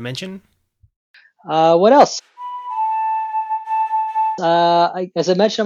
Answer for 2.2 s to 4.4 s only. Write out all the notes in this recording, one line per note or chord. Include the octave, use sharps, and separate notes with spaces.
B5
A5
A5
A5
A5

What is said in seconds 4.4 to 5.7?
Uh, I, as I mentioned,